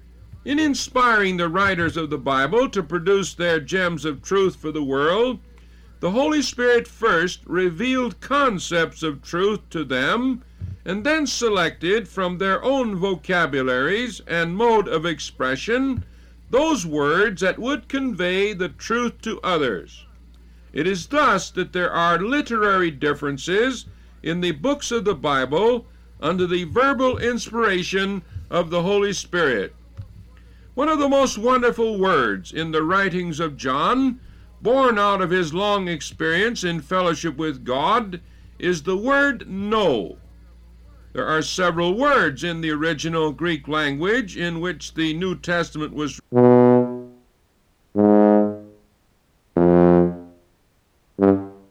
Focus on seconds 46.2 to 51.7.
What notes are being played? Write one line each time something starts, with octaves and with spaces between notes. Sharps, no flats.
B2
G#2
F2
G2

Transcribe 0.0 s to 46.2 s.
In inspiring the writers of the Bible to produce their gems of truth for the world, the Holy Spirit first revealed concepts of truth to them and then selected from their own vocabularies and mode of expression those words that would convey the truth to others. It is thus that there are literary differences in the books of the Bible under the verbal inspiration of the Holy Spirit. One of the most wonderful words in the writings of John, born out of his long experience in fellowship with God, is the word know. There are several words in the original Greek language in which the New Testament was